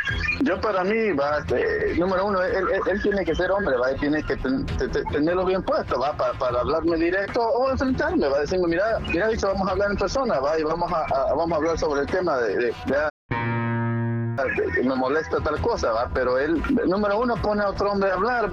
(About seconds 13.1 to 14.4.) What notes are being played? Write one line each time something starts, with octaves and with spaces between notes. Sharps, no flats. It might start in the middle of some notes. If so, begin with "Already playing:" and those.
A#2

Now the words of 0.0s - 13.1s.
mira, yo para mí, va, este, número uno, él, él- él tiene que ser hombre, va, y tiene que ten- te- te- tenerlo bien puesto, va, para, para hablarme directo o enfrentarme, va, decirme, mira, mira, dicho, vamos a hablar en persona, va, y vamos a, a- vamos a hablar sobre el tema de, de,